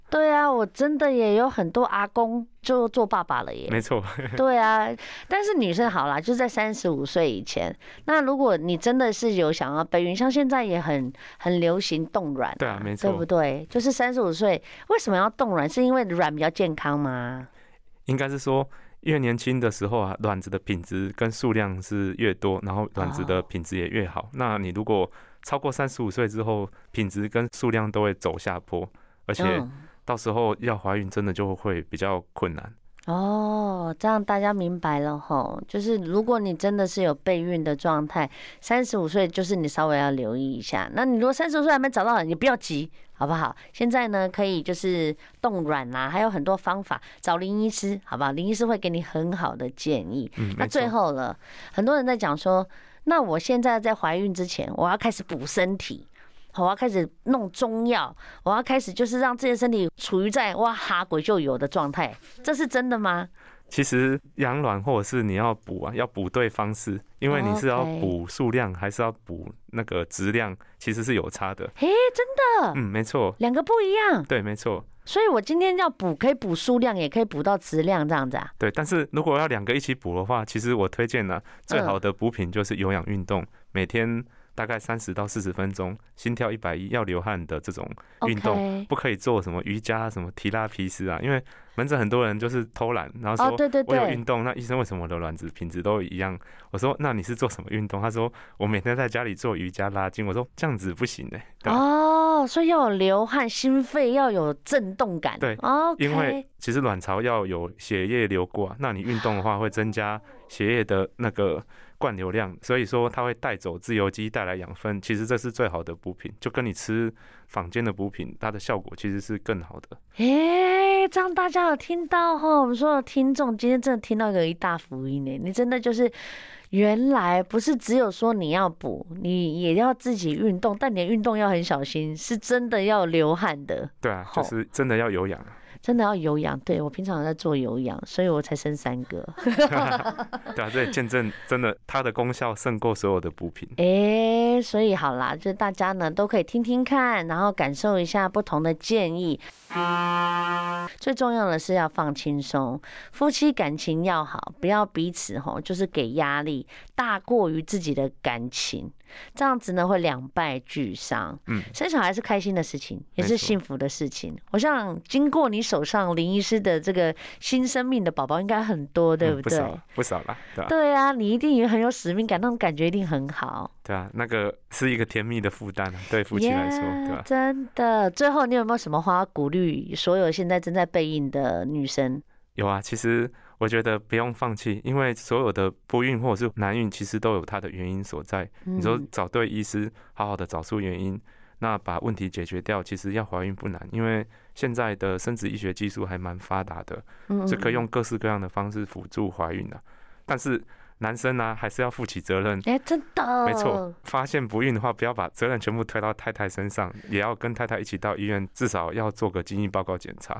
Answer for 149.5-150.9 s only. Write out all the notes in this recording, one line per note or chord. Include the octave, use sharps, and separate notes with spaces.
F3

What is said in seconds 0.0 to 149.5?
对啊，我真的也有很多阿公就做爸爸了耶。没错。对啊，但是女生好啦，就是在三十五岁以前。那如果你真的是有想要备孕，像现在也很很流行冻卵。对啊，没错，对不对？就是三十五岁为什么要冻卵？是因为卵比较健康吗？应该是说。越年轻的时候啊，卵子的品质跟数量是越多，然后卵子的品质也越好。Oh. 那你如果超过三十五岁之后，品质跟数量都会走下坡，而且到时候要怀孕真的就会比较困难。哦，oh, 这样大家明白了吼，就是如果你真的是有备孕的状态，三十五岁就是你稍微要留意一下。那你如果三十五岁还没找到，你不要急。好不好？现在呢，可以就是冻卵啦，还有很多方法，找林医师，好不好？林医师会给你很好的建议。嗯，那最后了，很多人在讲说，那我现在在怀孕之前，我要开始补身体，我要开始弄中药，我要开始就是让自己的身体处于在哇哈鬼就有的状态，这是真的吗？其实养卵或者是你要补啊，要补对方式，因为你是要补数量还是要补那个质量，其实是有差的。嘿，真的？嗯，没错，两个不一样。对，没错。所以我今天要补，可以补数量，也可以补到质量，这样子啊？对，但是如果要两个一起补的话，其实我推荐呢，最好的补品就是有氧运动，每天。大概三十到四十分钟，心跳一百一，要流汗的这种运动.不可以做什么瑜伽、什么提拉皮斯啊。因为门诊很多人就是偷懒，然后说我有运动，那医生为什么我的卵子品质都一样？我说那你是做什么运动？他说我每天在家里做瑜伽拉筋。我说这样子不行哎、欸。哦，所以要有流汗，心肺要有震动感。对，Okay. 因为其实卵巢要有血液流过，那你运动的话会增加血液的那个。灌流量，所以说它会带走自由基，带来养分。其实这是最好的补品，就跟你吃坊间的补品，它的效果其实是更好的。哎、欸，这样大家有听到哈？我们说的听众今天真的听到有一大福音呢。你真的就是原来不是只有说你要补，你也要自己运动，但你的运动要很小心，是真的要流汗的。对啊，就是真的要有氧。真的要有氧，对，我平常有在做有氧，所以我才生三个。对啊，这也见证真的它的功效胜过所有的补品。哎、欸，所以好啦，就大家呢都可以听听看，然后感受一下不同的建议。